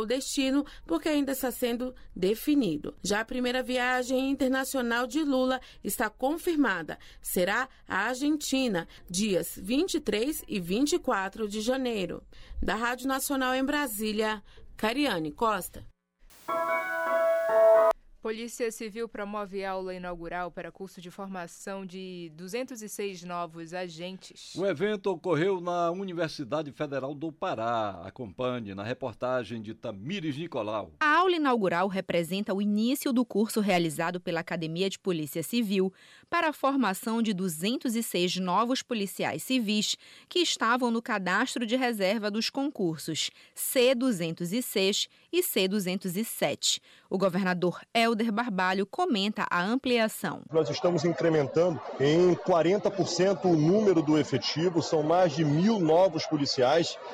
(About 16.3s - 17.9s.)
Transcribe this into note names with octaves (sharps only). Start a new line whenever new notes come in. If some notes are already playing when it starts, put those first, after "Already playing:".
E4 C#6
F#5
C#5 E5
A3 A#5
B4 D#5 C#6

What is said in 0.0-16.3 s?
o destino porque ainda está sendo definido. Já a primeira viagem internacional de Lula está confirmada. Será a Argentina, dias 23 e 24 de janeiro. Da Rádio Nacional em Brasília, Cariane Costa.